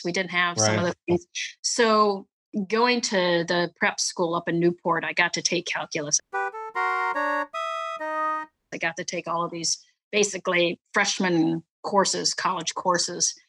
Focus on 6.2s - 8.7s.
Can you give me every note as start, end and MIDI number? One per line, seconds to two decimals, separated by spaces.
6.33 6.48 67
6.33 6.48 71
6.53 6.69 69
6.75 7.12 66
6.75 7.12 70
6.75 7.12 82
6.75 7.12 84
7.15 7.42 62
7.15 7.42 73
7.15 7.42 82
7.54 7.96 76
7.54 7.96 87
8.00 8.43 63
8.00 8.43 75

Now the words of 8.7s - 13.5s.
I got to take all of these basically freshman courses, college courses.